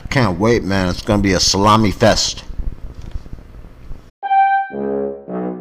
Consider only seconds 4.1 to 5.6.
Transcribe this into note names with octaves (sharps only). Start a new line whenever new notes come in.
G5
C#2
B1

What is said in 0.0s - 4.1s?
can't wait, man. It's gonna be a salami fest.